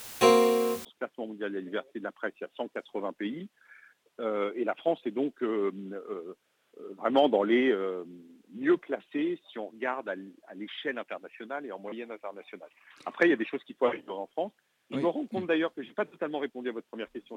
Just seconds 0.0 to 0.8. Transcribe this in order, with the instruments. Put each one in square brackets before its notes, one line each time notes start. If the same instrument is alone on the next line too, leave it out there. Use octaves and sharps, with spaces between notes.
[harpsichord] A#3 C4 F#4